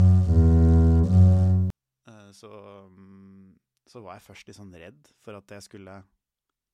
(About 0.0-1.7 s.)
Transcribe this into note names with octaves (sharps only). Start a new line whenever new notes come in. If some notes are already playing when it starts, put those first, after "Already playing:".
Already playing: F#2
E2
F#2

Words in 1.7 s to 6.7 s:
eh, så, mm, så var jeg først litt sånn redd for at jeg skulle